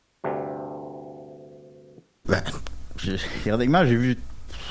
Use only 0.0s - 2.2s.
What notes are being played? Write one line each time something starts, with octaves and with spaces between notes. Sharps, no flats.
D2 G2 C3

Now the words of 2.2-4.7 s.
ben, ironiquement, j'ai vu